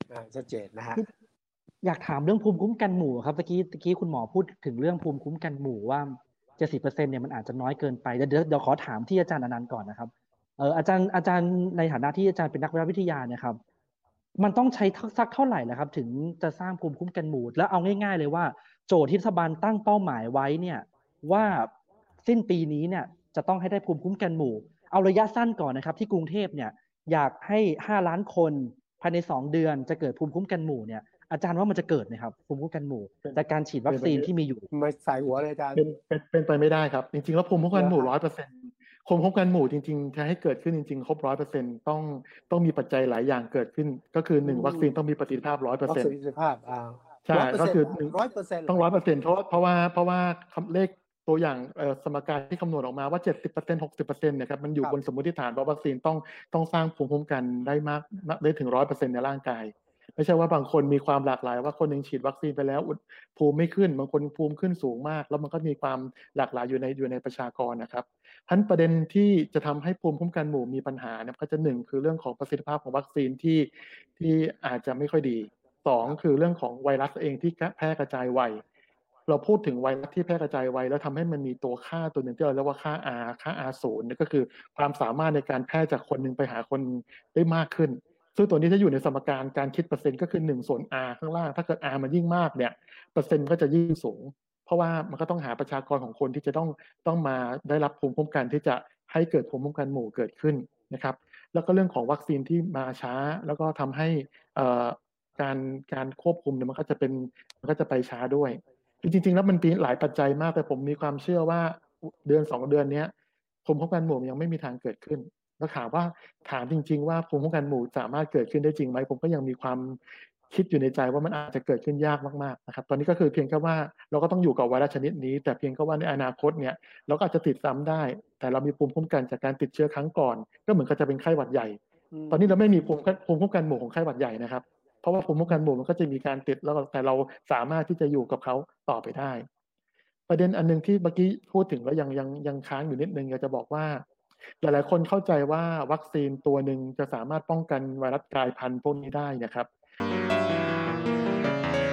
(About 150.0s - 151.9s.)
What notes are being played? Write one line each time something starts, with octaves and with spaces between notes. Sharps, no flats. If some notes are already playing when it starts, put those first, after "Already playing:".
Already playing: G2 A#3
F#3
G2 E5
E3
E3
A#2
A#3
G3
C#3 D5
E2
C#5